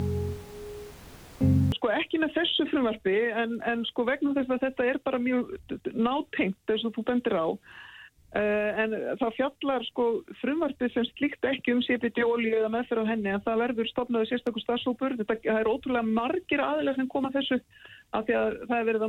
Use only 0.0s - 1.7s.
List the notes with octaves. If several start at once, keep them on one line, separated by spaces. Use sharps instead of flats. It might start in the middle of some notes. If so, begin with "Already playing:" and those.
Already playing: F2 C3 F#3 A#3 G#4
F#2 C#3 G#3 C4